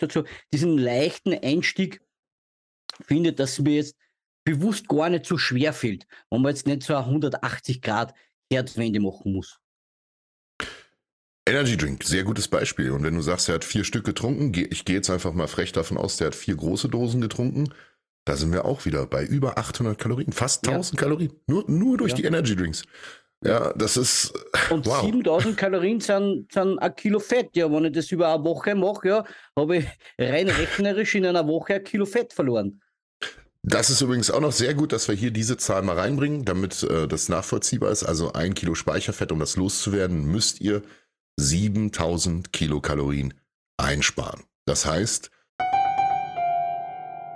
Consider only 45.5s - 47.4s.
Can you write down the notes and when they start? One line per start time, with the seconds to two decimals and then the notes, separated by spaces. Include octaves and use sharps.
45.60 F#5
45.73 G5
45.85 F#5
45.98 G5
46.10 F#5
46.36 F5